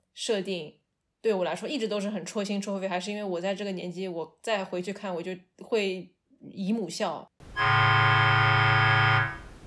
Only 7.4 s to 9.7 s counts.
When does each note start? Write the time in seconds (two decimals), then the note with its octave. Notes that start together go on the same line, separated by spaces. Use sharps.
7.56 A2 C#3 C6 G#6